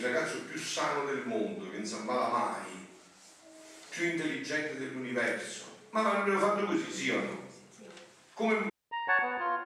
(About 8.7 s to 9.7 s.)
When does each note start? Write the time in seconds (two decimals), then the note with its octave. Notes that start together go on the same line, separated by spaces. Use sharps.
8.92 A#5
9.08 C#5 F#5 A5
9.22 B3
9.39 F4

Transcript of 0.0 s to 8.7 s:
ragazzo più sano del mondo, che non s'ammala mai, più intelligente dell'universo, ma l'avrebbero fatto così, sì o no? Come mi